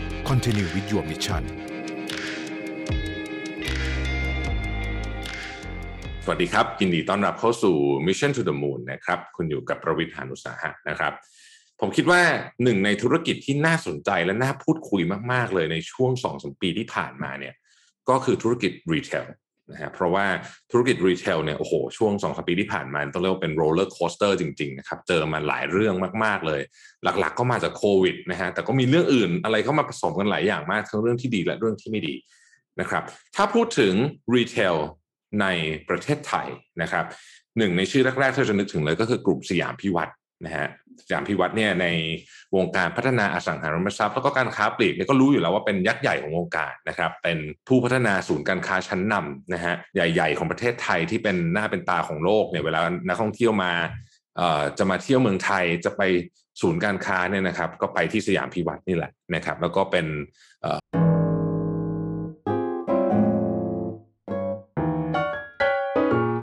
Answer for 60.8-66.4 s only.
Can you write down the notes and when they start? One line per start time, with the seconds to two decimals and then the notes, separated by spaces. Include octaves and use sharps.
60.93 G#1 E3 C#4 D5
62.47 C4 F4 G4 G#4
62.87 F#3 G3 C4 E4 F4
63.10 F2 A2 G#3 G4 F#5
64.28 G2 C#5
64.77 D#2 E3
65.14 D5 F#5 C#6 F6
65.33 G#6
65.60 C#5 G5 F6 F#6 G#6 B6
65.96 C#4 D#4 B4 D#6
66.11 A#2 G#4 C#6 F6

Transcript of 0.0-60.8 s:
Continue with your mission สวัสดีครับยินดีต้อนรับเข้าสู่ Mission to the Moon นะครับ คุณอยู่กับผมรวิศ หาญอุตสาหะนะครับ ผมคิดว่าหนึ่งในธุรกิจที่น่าสนใจและน่าพูดคุย มาก ๆ เลยในช่วง2อสปีที่ผ่านมาเนี่ย ก็คือธุรกิจ retail นะฮะเพราะว่า ธุรกิจ retail เนี่ยโอ้โหช่วงสองสามปีที่ผ่านมาต้องเรียกว่าเป็น roller coaster จริงๆนะครับเจอมาหลายเรื่องมากๆเลย หลักๆก็มาจากโควิดนะฮะแต่ก็มีเรื่องอื่นอะไรเข้ามาผสมกันหลายอย่างมากทั้งเรื่องที่ดีและเรื่องที่ไม่ดีนะครับถ้าพูดถึงรีเทลในประเทศไทยนะครับหนึ่งในชื่อแรกๆที่จะนึกถึงเลยก็คือกลุ่มสยามพิวัตรนะฮะสยามพิวัตรเนี่ยในวงการพัฒนาอสังหาริมทรัพย์แล้วก็การค้าปลีกเนี่ยก็รู้อยู่แล้วว่าเป็นยักษ์ใหญ่ของวงการนะครับ เป็นผู้พัฒนาศูนย์การค้าชั้นนำนะฮะใหญ่ ๆ ของประเทศไทยที่เป็นหน้าเป็นตาของโลกเนี่ยเวลานักท่องเที่ยวมาจะมาเที่ยวเมืองไทยจะไปศูนย์การค้าเนี่ยนะครับ ก็ไปที่สยามพิวรรธน์นี่แหละนะครับ แล้วก็เป็น